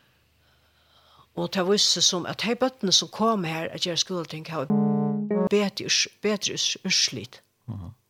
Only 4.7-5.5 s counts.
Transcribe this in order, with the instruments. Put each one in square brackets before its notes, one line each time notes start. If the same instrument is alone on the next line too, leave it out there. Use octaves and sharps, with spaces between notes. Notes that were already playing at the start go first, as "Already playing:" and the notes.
Already playing: [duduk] D3 [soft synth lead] G#3
[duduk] F#3 [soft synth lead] G#3